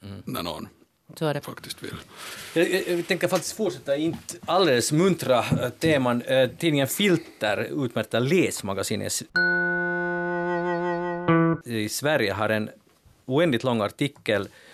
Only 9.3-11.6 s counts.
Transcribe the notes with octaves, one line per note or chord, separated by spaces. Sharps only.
F3 F#6
E3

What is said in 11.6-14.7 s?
i Sverige, har en oändligt lång artikel